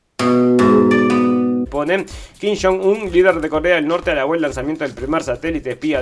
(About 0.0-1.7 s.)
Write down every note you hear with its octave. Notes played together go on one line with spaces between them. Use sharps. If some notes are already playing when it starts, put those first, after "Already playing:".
B2
G#2
D5
B3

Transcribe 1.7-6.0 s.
ponen. Kim Jong-un, líder de Corea del Norte, alabó el lanzamiento del primer satélite espía